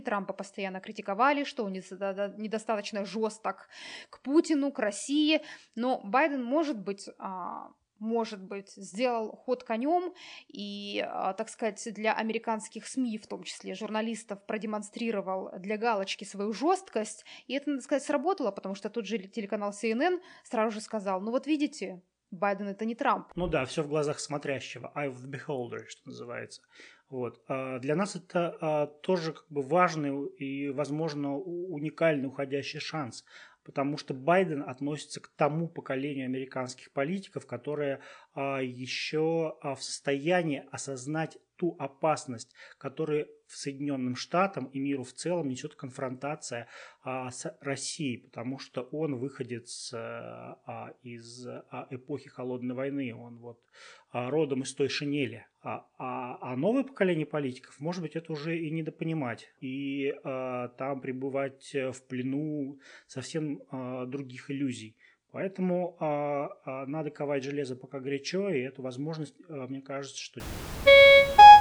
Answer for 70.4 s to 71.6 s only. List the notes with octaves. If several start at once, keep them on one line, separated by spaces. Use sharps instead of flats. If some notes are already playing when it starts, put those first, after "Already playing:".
C#5
G#5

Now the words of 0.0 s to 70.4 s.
Трампа постоянно критиковали, что он недостаточно жесток к Путину, к России. Но Байден, может быть, а, может быть, сделал ход конем и, а, так сказать, для американских СМИ, в том числе журналистов, продемонстрировал для галочки свою жесткость. И это, надо сказать, сработало, потому что тот же телеканал CNN сразу же сказал, ну вот видите, Байден это не Трамп. Ну да, все в глазах смотрящего, eye of the beholder, что называется. Вот. А для нас это а, тоже как бы важный и, возможно, уникальный уходящий шанс, потому что Байден относится к тому поколению американских политиков, которые а, еще в состоянии осознать ту опасность, которую в Соединенным Штатам и миру в целом несет конфронтация а, с Россией, потому что он выходец а, из а, эпохи холодной войны, он вот а, родом из той шинели. А, а, а новое поколение политиков, может быть, это уже и недопонимать, и а, там пребывать в плену совсем а, других иллюзий. Поэтому а, а, надо ковать железо пока горячо, и эту возможность, а, мне кажется, что